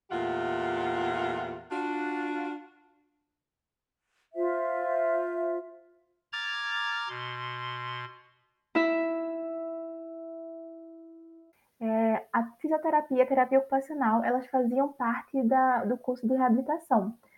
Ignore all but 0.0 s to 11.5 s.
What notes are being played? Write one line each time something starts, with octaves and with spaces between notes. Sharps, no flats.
E2 A#2 A3 F4 G4 F#5
D4 F4 F#4
F4 C5 E5
A#5 D6 F6 G#6 A6
B2 C6
E4 E5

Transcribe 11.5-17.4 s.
é, a fisioterapia, a terapia ocupacional, elas faziam parte da, do curso de reabilitação,